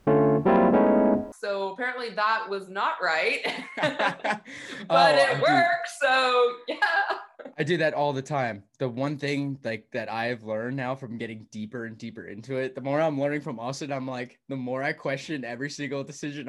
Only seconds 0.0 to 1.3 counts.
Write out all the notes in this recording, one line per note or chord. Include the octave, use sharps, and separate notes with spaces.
D3 A3 C#4 F4
F#3 G3 A#3 C4 E4 F4
G#3 A3 B3 C#4 D#4 E4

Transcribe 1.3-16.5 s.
So apparently that was not right, but oh, it works. So yeah. I do that all the time. The one thing like that I've learned now from getting deeper and deeper into it, the more I'm learning from Austin, I'm like, the more I question every single decision